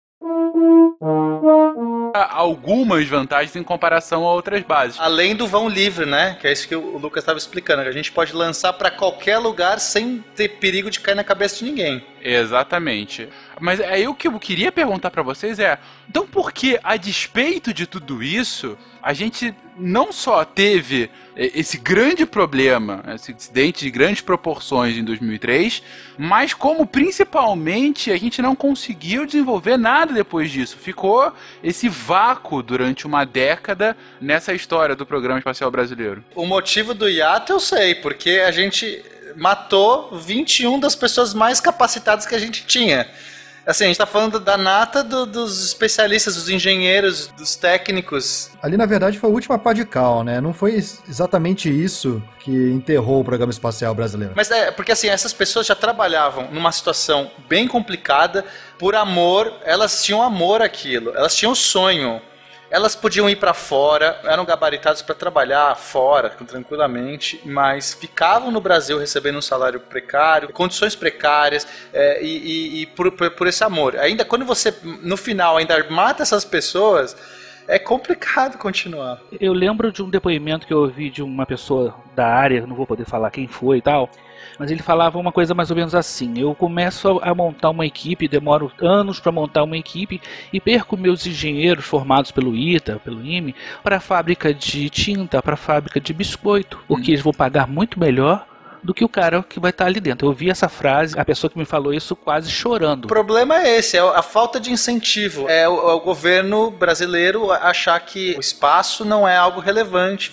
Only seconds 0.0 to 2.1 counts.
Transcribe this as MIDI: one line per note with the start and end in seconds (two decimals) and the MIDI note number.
0.22 0.45 64
0.55 0.84 64
1.02 1.35 51
1.42 1.66 63
1.76 2.06 58